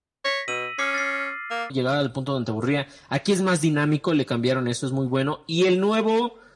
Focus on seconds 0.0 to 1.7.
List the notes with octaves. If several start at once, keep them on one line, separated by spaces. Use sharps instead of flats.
C#5 A#6 B6
B2 E6 D#7 F#7
C#4 D6 F6 C7
A6 C7
A#3